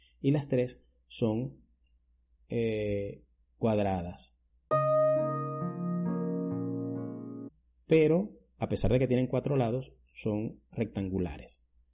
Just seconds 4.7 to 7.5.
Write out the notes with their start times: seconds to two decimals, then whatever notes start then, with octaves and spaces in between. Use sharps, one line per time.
4.71 C#3 D#5
5.16 A#3 D#4
5.61 F3
6.05 A#3 C#4
6.51 A#2
6.95 G#3 C#4